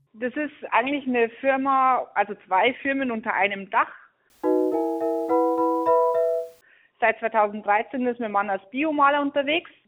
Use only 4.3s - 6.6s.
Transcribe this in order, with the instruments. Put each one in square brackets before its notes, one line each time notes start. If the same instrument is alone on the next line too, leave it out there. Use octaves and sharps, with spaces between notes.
[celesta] D#4 F#4 B4 D#5
E4 A#4 E5 G#5
E4 A#4 E5 G#5
E4 B4 F#5 B5
E4 B4 F#5 B5
B4 E5 B5
B4 E5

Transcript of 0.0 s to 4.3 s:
Das ist eigentlich eine Firma, also zwei Firmen unter einem Dach.